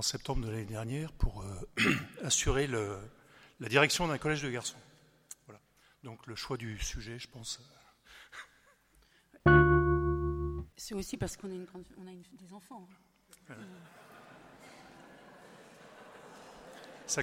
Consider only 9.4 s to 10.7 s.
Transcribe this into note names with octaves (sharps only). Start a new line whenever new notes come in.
D2 F4 C#6 F#6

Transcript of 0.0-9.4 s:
septembre de l'année dernière pour assurer la direction d'un collège de garçons. Donc le choix du sujet, je pense. Euh,